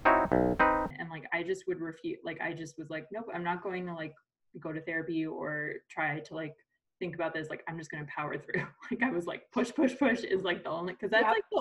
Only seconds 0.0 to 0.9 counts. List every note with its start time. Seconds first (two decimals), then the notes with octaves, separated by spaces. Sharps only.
0.05 C4 D#4 E4 F#4 C#5
0.32 B1
0.60 C4 D#4 B4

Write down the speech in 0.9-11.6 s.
And like i just would refute like i just was like nope i'm not going to like go to therapy or try to like think about this. Like i'm just going to power through. Like i was like push push push is like the only because that's like the